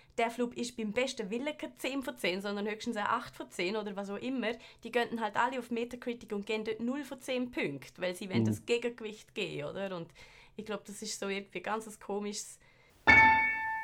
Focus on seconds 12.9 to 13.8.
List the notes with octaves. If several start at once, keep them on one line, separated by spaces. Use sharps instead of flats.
A5 A6 C#7